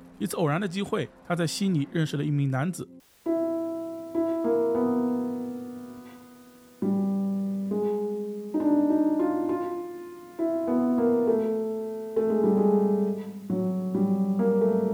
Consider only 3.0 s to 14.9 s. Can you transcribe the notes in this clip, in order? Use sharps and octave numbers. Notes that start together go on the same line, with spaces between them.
E4
E4
A#3
B3
G3
G#3
D#4
D4
D#4
F4
F4
E4
B3
A#3
A3
A3
G#3
G3
G#3
F#3
G3
A#3
A3